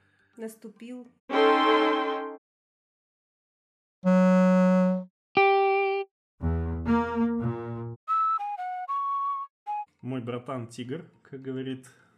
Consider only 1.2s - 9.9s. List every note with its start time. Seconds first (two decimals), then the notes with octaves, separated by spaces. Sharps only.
1.31 C#4 D#4 A4 G5 C6
4.06 F#3
5.37 G4
6.42 E2
6.87 A#3
7.40 A#2
8.08 E6
8.39 G#5
8.58 F#5
8.88 C#6
9.67 G#5